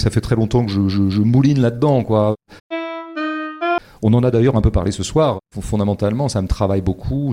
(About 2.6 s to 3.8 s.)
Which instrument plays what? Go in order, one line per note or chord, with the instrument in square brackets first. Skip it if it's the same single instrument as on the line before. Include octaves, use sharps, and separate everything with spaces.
[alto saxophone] E4
D#4
F4